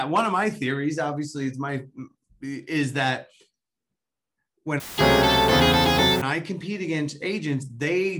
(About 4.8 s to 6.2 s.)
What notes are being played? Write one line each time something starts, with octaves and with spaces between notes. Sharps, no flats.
C#2 C3 F#3 A3 C#4 G#4
A4
E2 C#3 E3 C4 A4
G#4
A4
G#4
C3 F#3 A4